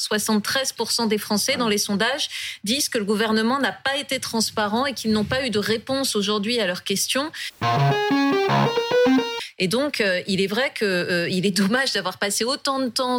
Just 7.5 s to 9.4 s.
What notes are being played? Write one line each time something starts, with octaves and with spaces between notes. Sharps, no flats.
A#2
C#3
G#4
C#4
G4
C#2
A#4
A#4
B4
C4
A#4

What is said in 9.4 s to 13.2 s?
Et donc, euh, il est vrai que euh, est dommage d'avoir passé autant de temps